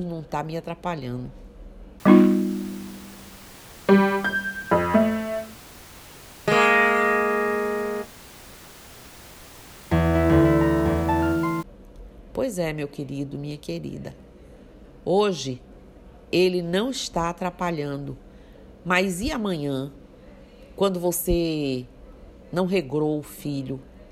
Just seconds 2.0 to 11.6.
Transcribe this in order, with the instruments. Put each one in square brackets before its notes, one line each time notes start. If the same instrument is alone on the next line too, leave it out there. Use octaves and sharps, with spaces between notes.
[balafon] G3 B3 D#4 F4
[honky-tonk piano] G3
G6
F2
A3
[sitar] G#3 A#3
[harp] E2
E4
D2
E4
A#5
E2
A5
F6
C6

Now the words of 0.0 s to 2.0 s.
não está me atrapalhando.